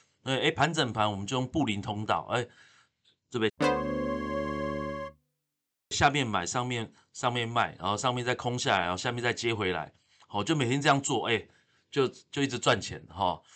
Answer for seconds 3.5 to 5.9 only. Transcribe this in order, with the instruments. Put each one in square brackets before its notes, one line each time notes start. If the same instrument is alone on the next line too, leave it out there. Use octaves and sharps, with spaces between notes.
[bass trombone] D2 [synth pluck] D3 B3 C5 [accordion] C#5 C6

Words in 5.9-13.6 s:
下面买，上面上面卖，然后上面再空下来，然后下面再接回来，好，就每天这样做，诶，就就一直赚钱哈。